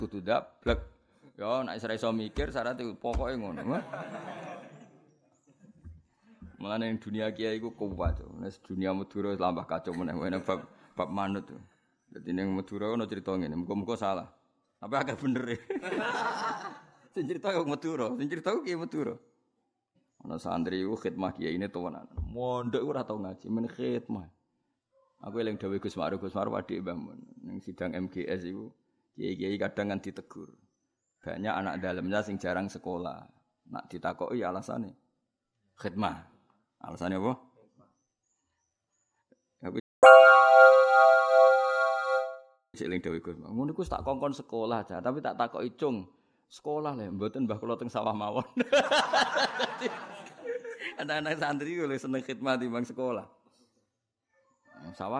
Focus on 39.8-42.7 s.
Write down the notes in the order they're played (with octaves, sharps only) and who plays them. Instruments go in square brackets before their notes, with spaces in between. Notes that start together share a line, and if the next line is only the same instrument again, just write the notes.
[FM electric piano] C5 E5 G5 C#6 D#6 F6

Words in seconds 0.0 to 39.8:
kudu dablek. Ya nek iso mikir syaratnya pokoke ngono. Mulane dunia kiai iku kuat. Nek dunia Madura lambah kacau meneh bab bab manut. Dadi ning Madura ono crita ngene, muga-muga salah. Tapi agak bener e. sing cerita yo Madura, sing cerita kiai Madura. Ana santri iku khidmah kiai ini tuwanan. Mondok ora tau ngaji, men khidmah. Aku eling dawuh Gus Ma'ruf, Gus Ma'ruf adik Mbah Mun. Ning sidang MGS iku kiai-kiai kadang kan ditegur. Banyak anak dalamnya sing jarang sekolah. Nak ditakoki alasannya khidmah. Alasannya apa? Aku